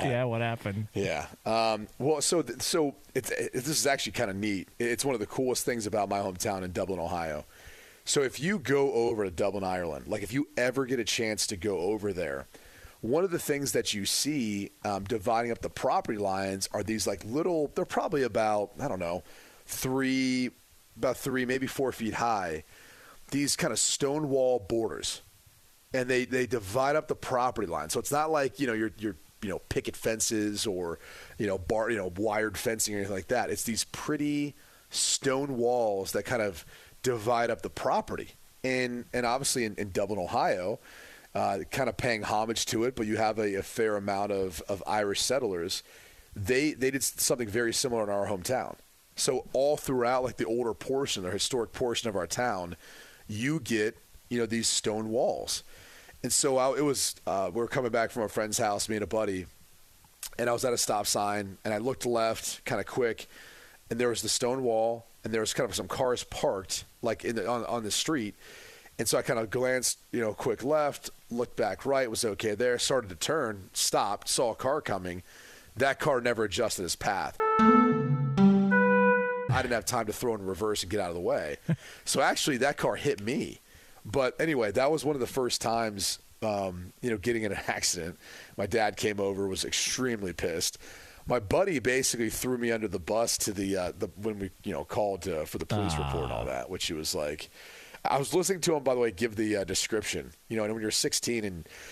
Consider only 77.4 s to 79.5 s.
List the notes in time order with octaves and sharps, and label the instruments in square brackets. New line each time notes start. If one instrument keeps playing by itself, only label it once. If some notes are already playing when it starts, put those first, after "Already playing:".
Already playing: [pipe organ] A4
[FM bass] A3
B3
D3
C#3
G3
[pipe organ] B4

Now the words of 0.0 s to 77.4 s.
Yeah, what happened? Yeah. Um, well, so th- so it's it, this is actually kind of neat. It's one of the coolest things about my hometown in Dublin, Ohio. So if you go over to Dublin, Ireland, like if you ever get a chance to go over there one of the things that you see um, dividing up the property lines are these like little they're probably about i don't know three about three maybe four feet high. These kind of stone wall borders. And they they divide up the property line. So it's not like you know you're you're you know picket fences or you know bar you know wired fencing or anything like that. It's these pretty stone walls that kind of divide up the property. And and obviously in, in dublin ohio uh, kind of paying homage to it, but you have a, a, fair amount of, of Irish settlers. They they did something very similar in our hometown. So all throughout, like the older portion, the historic portion of our town, you get you know these stone walls. And so I, it was uh, we were coming back from a friend's house, me and a buddy, and I was at a stop sign, and I looked left, kind of quick, and there was the stone wall, and there was kind of some cars parked like in the, on on the street and so I kind of glanced, you know, quick left, looked back right, was okay there, started to turn, stopped, saw a car coming. That car never adjusted its path.